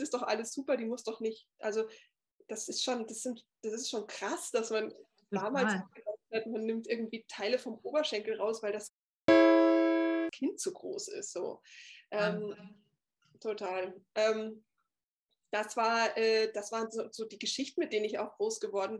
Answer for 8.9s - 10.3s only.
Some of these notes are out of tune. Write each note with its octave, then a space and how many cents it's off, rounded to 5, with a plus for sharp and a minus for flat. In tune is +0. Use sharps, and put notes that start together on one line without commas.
E4 +0 G#4 +20 C#5 -35